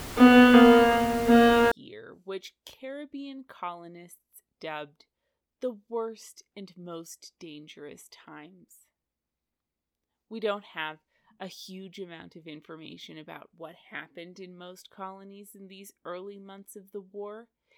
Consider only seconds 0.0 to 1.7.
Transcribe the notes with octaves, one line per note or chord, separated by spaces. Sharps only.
B3
A#3
A#3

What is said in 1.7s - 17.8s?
year which Caribbean colonists dubbed the worst and most dangerous times. We don't have a huge amount of information about what happened in most colonies in these early months of the war,